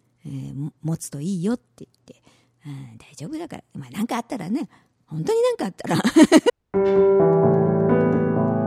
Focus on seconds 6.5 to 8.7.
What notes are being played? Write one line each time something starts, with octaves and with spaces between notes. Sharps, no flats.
G3
G3
E3
A2
G3
B3
B3
A2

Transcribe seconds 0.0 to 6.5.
えー、持つといいよって言って、うん、大丈夫だから。まあ何かあったらね本当に何かあったら